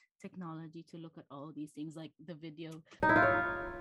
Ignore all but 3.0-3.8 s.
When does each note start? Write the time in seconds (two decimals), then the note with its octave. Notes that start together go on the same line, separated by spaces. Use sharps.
3.03 D#4
3.09 E4
3.16 F4
3.22 C#5